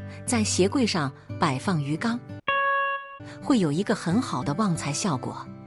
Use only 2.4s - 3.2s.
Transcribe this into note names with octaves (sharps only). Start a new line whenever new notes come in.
C#5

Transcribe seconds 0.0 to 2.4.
在鞋柜上摆放鱼缸，